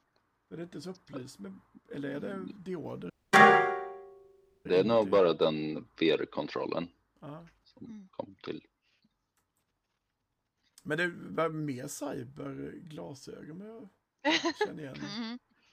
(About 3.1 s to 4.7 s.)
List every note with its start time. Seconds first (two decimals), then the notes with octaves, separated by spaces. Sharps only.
3.33 F#4 G4 A#4 C#5 D#5 F5